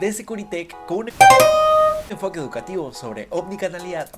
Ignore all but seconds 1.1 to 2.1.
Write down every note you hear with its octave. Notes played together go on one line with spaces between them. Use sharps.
G5
C5
D#5